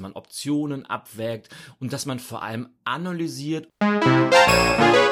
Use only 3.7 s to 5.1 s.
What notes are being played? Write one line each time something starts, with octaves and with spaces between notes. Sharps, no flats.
G#3
C3 E4
C5 F5 G5 A5 A#5
A#1 C#5 D#7 E7
A#2 D3 F4 G#4
G#4 B4 C#5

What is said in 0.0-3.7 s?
man Optionen abwägt und dass man vor allem analysiert